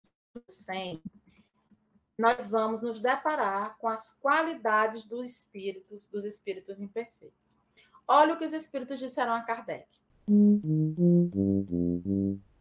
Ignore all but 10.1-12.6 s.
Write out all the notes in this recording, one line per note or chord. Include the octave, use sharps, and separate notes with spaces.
G#3
D#3
F3
G2
F2
G2